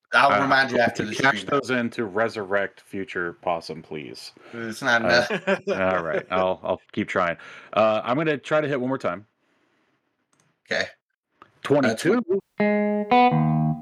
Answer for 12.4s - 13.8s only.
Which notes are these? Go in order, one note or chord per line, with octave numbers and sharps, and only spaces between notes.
G#3
B3
D#2